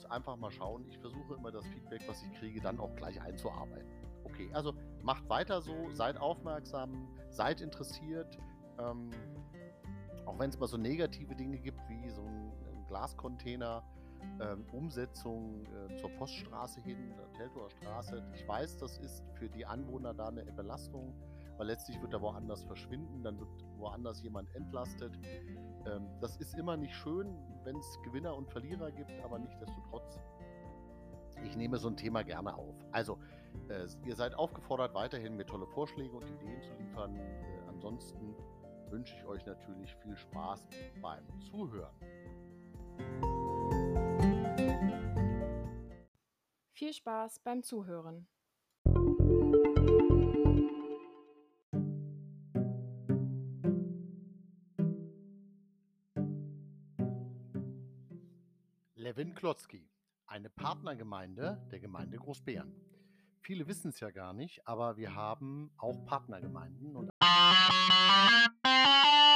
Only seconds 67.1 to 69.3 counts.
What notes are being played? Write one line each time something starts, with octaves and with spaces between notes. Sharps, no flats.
F3
F#3
F#3
F#3
G3
A#3
C4
C#4
D4